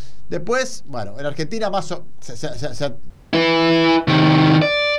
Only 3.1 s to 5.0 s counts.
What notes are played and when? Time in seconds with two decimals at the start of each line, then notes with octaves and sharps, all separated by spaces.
3.33 E4 B4
4.08 C3 D#3
4.62 D5